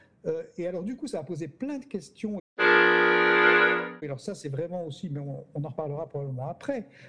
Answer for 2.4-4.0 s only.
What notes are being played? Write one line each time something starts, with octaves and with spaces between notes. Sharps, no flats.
F3 B3 D4 G#4 A#4